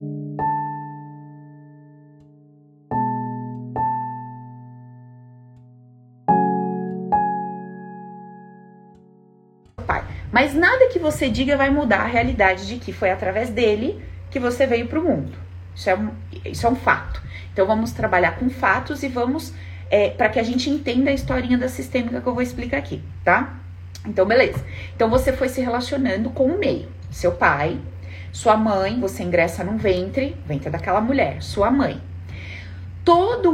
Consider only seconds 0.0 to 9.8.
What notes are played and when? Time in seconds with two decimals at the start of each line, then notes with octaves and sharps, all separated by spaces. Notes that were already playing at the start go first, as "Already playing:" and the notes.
Already playing: D3 G#3
0.39 A5
2.91 B2 G#3 A5
3.76 A5
6.28 C#3 F#3 A3 G#5
7.12 G#5